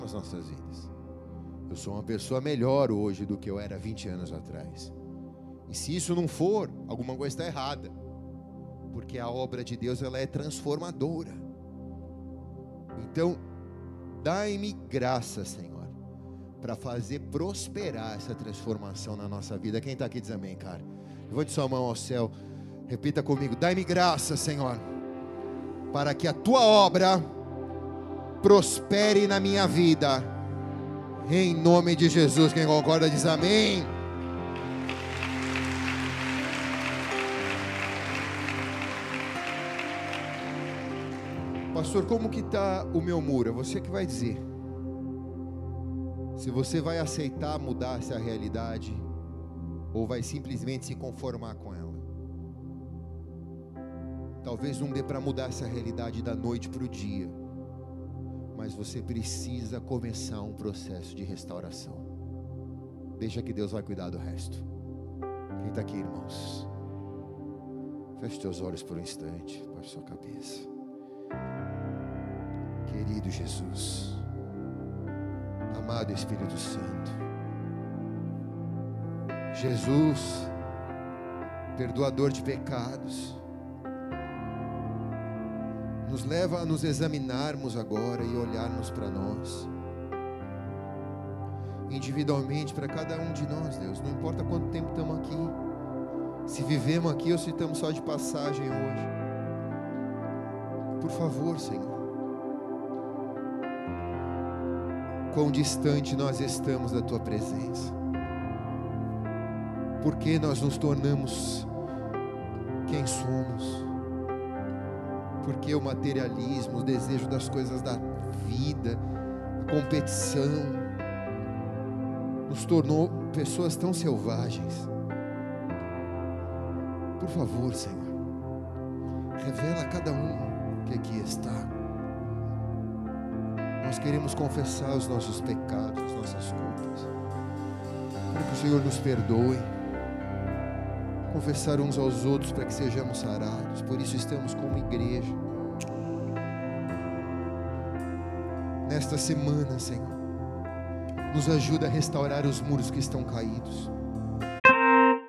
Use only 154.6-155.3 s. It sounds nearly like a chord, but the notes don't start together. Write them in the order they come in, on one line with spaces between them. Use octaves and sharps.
C5 C4 A#4